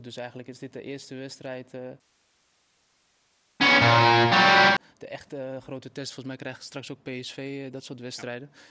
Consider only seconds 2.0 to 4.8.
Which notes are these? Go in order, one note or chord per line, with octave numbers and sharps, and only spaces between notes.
B3 C#4
A#2
F#3 G3